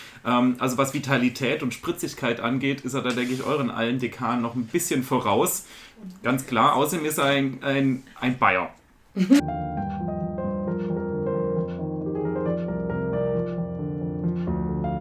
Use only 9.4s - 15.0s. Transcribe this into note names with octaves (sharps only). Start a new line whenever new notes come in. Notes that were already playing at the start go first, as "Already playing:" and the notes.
Already playing: D#2 D3 F3 G5
F5
D#2
G2 G5
F3
D#5
F3
C5
G2
F3 A#4
F2
A#4
D3
C5
F2
F2
D#3
D#3
G4
G#4
F2 A#4
C5
F3 D5
C2 A#4
C3 A#4
C2 D5
F3
F2
D3
F2
F3
D2
D3
F5